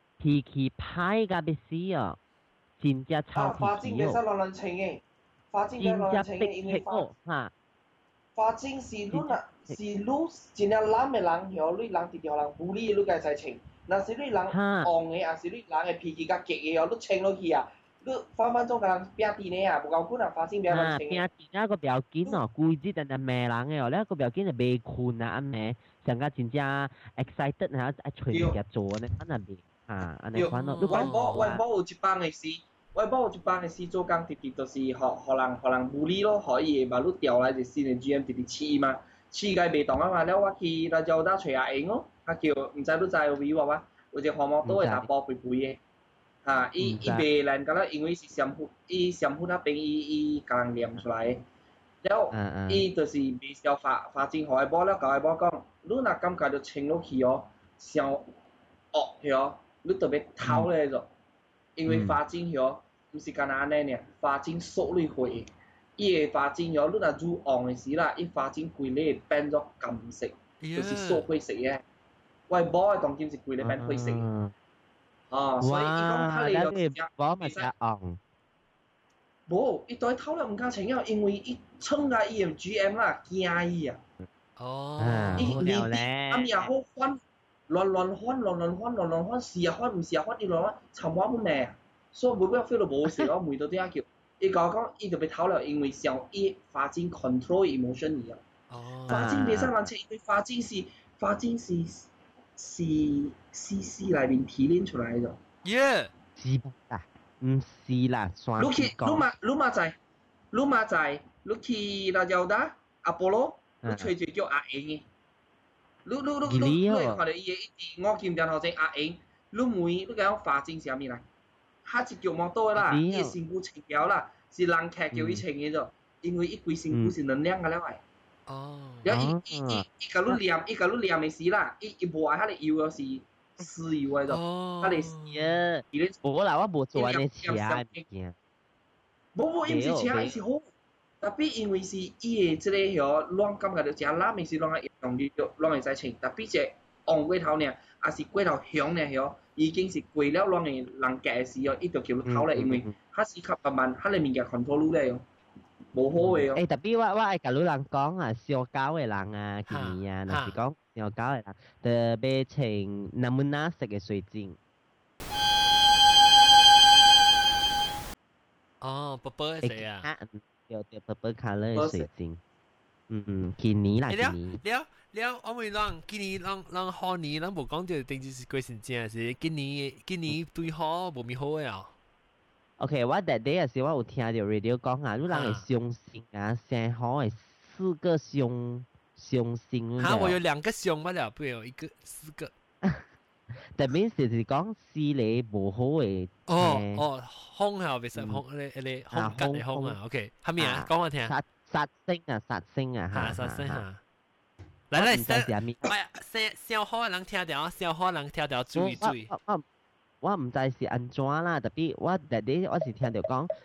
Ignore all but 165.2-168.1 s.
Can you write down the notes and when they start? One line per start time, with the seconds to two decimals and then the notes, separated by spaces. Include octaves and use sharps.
165.35 G#5 G6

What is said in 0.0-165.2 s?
脾气歹个要死哦，真正超脾气哦。发精变成乱乱穿的，发精变成乱穿的，因为发哈。发精是路那，是路真正懒的人，许类人直条人无理，你该在穿。那是你人戆的，还是你人的脾气较急的哦，你穿落去啊。你分分钟甲人拼啲呢啊，无够可能发晶不要乱穿。拼啲啊个不要紧哦，规日定定骂人嘅哦，你个不要紧就未困啊，安尼，上个真正 excited 啊，一吹入做呢，安尼未啊，安尼款咯。我某我某有一帮嘅事。我帮我一班嘅事做工，直直就是学学人学人护理咯，可以把你调来就新嘅 GM 直直试嘛，试个未动啊嘛，了我去来就打找阿英咯，阿叫唔知你知有位话话，有只黄毛都系打波肥肥嘅，啊，伊伊白人，噶啦，因为是相互，伊相互那边伊伊刚念出来，然后伊就是未消化化进海波了，海波讲，你那感觉就清落去哦，想恶去哦，你特别偷嘞着，因为化进去哦，唔是干那安尼呢，化进缩里去，伊个化进哦，你那煮红的时啦，伊化进规日变作金色，就是缩灰色嘅，外波嘅黄金是规日变灰色。嘅。哦，所以伊講睇你有隻冇咪隻紅。冇，伊對偷了唔加情啊，因為伊衝下伊嘅 GM 啦，驚伊啊。哦，伊年啲咁又好翻。亂亂看，亂亂看，亂亂看，試下看，唔試下看，伊亂亂尋我本命，所以每個 feel 都冇事，我每到啲阿叫，伊講講，伊就被偷了，因為想伊發展 control emotion 一樣。哦。發展別上人切，因為發展是發展是是 CC 里面提炼出来的。耶。是啦，唔是啦，算。你去，你嘛你嘛在，你嘛在，你去那叫达阿波罗，你吹住叫阿英嘅。你你你你你看到伊个一直我见然后正阿英，你每你讲发展啥物啦？他一脚冇多啦，伊个身躯清条啦，是人剧叫伊清嘅啫，因为伊规身躯是能量嘅咧喂。哦。然後伊伊伊伊甲你念，伊甲你念嘅時啦，伊伊無愛他哋油是豉油嘅啫，他哋是。伊咧。無啦，我無做安尼吃啊物件。無無，伊毋是吃，伊是好。tapi 因為是伊的即個嗬，亂感覺到食辣，咪是亂個用啲亂個在清，tapi 只 昂過頭呢，還是過頭響呢？嗬，已經是過了兩年人嘅時候，一條橋頭咧，因為 佢是較慢慢，佢裡面嘅 control 咧，冇好嘅哦。诶，特别我我系甲你人讲啊，小狗嘅人啊，建议啊，若是讲小狗嘅人，特别穿南门蓝色嘅水晶。